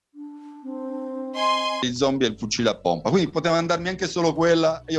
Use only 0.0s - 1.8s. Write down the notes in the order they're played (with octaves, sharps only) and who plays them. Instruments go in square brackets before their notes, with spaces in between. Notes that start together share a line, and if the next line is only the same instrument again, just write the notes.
[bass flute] D4
[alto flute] C4
[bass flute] D#5 [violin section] G#5 C6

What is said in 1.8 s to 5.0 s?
gli zombie è il fucile a pompa. Quindi poteva andarmi anche solo quella e io